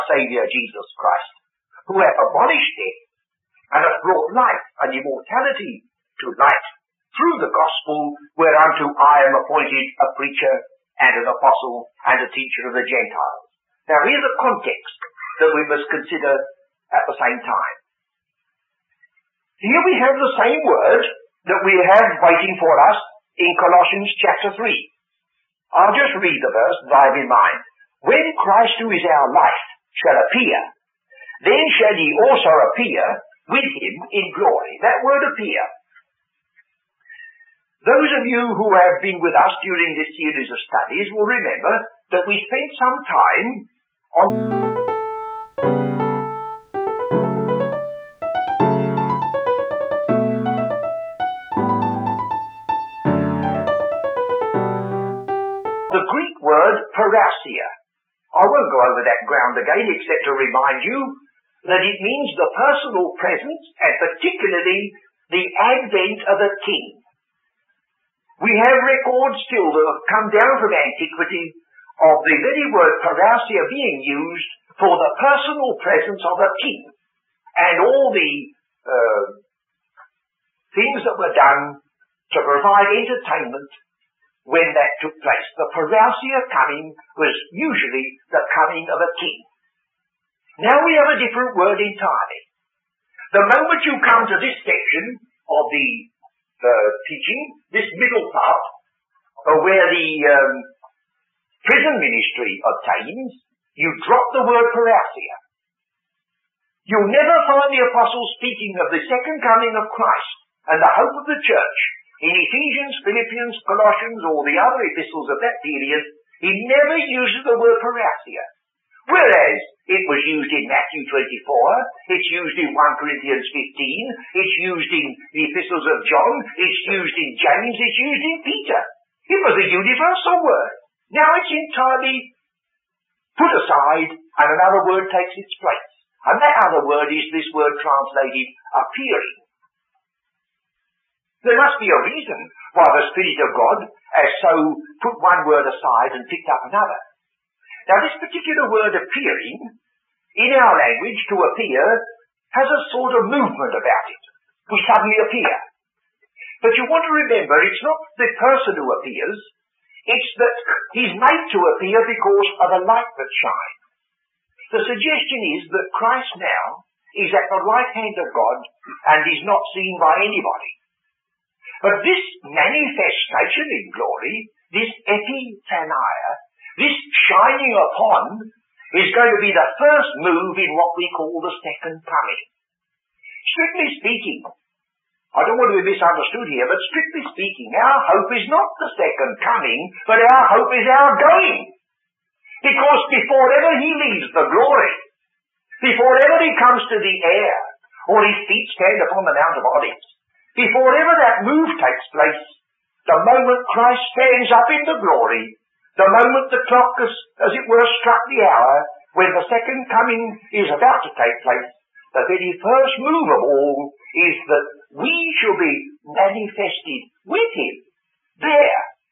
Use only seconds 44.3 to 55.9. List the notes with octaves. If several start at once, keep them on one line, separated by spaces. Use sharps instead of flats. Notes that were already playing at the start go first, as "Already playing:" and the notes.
Already playing: B2 A3
G4
A4
B4
A4
C#5
C#3 G3 B3 B4
A4
G4
A4
B4
C#3 F#3 A3 B4
A4
A4
B4
C#5
D5
E5
F#5
G5
C#3 F#3 A3 A5
A5
B5
A5
C#5
B4
C#5
D5
C#5
D5
B2 A3 E5
F#5
E5
D5
E5
F#5
A5
A2 G3 B3 B5
B5
A5
G5
A5
B5
A5
A5
F#2 D3 A3
G5
E5
D5
D5
E5
C#5
B4
B4
A4
B2 G3 B3
G4
G4
A4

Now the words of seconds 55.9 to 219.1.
the Greek word parousia. I won't go over that ground again except to remind you that it means the personal presence and particularly the advent of a king. We have records still that have come down from antiquity of the very word parousia being used for the personal presence of a king and all the uh, things that were done to provide entertainment when that took place. The parousia coming was usually the coming of a king. Now we have a different word entirely. The moment you come to this section of the uh, teaching, this middle part, uh, where the um, prison ministry obtains, you drop the word parousia. You'll never find the apostle speaking of the second coming of Christ and the hope of the church in Ephesians, Philippians, Colossians, or the other epistles of that period. He never uses the word parousia. Whereas it was used in Matthew 24, it's used in 1 Corinthians 15, it's used in the epistles of John, it's used in James, it's used in Peter. It was a universal word. Now it's entirely put aside and another word takes its place. And that other word is this word translated appearing. There must be a reason why the Spirit of God has so put one word aside and picked up another. Now this particular word appearing, in our language, to appear, has a sort of movement about it. We suddenly appear. But you want to remember, it's not the person who appears, it's that he's made to appear because of a light that shines. The suggestion is that Christ now is at the right hand of God and is not seen by anybody. But this manifestation in glory, this epiphania, this shining upon is going to be the first move in what we call the second coming. Strictly speaking, I don't want to be misunderstood here, but strictly speaking, our hope is not the second coming, but our hope is our going. Because before ever he leaves the glory, before ever he comes to the air, or his feet stand upon the Mount of Olives, before ever that move takes place, the moment Christ stands up in the glory, the moment the clock has, as it were, struck the hour, when the second coming is about to take place, the very first move of all is that we shall be manifested with him there.